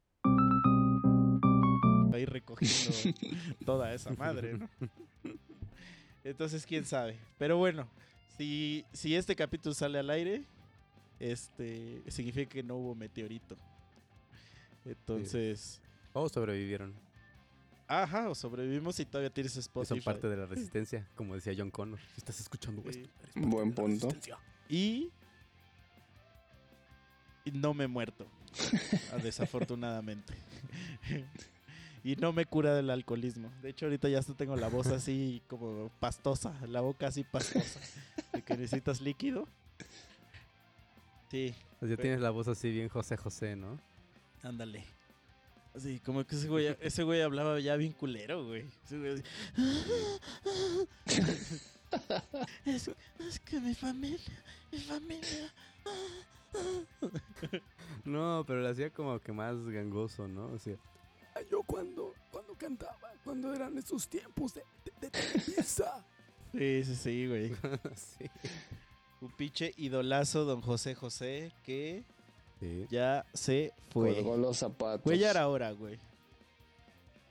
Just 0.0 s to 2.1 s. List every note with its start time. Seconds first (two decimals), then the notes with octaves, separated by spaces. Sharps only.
0.24 C2 B2 G3 C4 D6
0.38 E6
0.51 E6
0.64 C2 B2 G3 C4 D#6
1.04 C2 B2 G3 C4
1.43 C2 B2 G3 C4 D6
1.63 C#6
1.83 C2 B2 F#3 A3 D6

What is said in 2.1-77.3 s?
ahí recogiendo toda esa madre, ¿no? Entonces, quién sabe. Pero bueno, si, si este capítulo sale al aire, este significa que no hubo meteorito. Entonces, O sobrevivieron. Ajá, o sobrevivimos y todavía tienes Spotify. son parte de la resistencia, como decía John Connor. Si estás escuchando Sí. esto, eres parte Buen de punto. resistencia. Y, y no me he muerto, desafortunadamente. y no me cura del alcoholismo. De hecho, ahorita ya hasta tengo la voz así como pastosa, la boca así pastosa. De que necesitas líquido. Sí, Pues ya tienes la voz así bien José José, ¿no? ándale. Así, como que ese güey, ese güey hablaba ya bien culero, güey. Ese güey así, es, es que mi familia, mi familia. No, pero lo hacía como que más gangoso, ¿no? O sea, "Ay, yo cuando, cuando cantaba, cuando eran esos tiempos de, de, de Televisa". Sí, sí, sí, güey. sí. Un pinche idolazo, don José José, que Sí. ya se fue. Colgó los zapatos. Güey, ya era hora, güey.